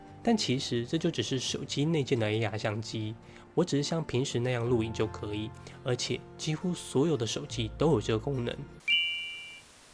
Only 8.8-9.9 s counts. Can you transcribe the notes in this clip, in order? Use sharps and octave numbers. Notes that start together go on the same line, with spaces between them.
D7 F7 F#7